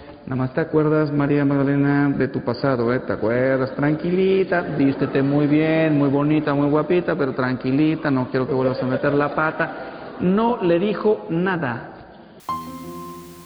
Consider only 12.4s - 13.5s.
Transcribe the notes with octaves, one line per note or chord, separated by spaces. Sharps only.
E2 C6
C4
F3